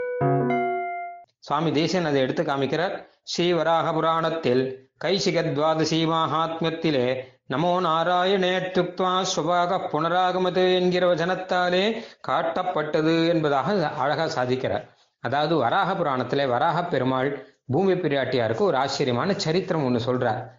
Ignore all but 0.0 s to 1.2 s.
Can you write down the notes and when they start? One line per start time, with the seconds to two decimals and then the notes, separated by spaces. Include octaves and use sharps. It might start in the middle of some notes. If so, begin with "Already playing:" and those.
Already playing: B4
0.21 C#3 F#4
0.40 B3
0.50 F5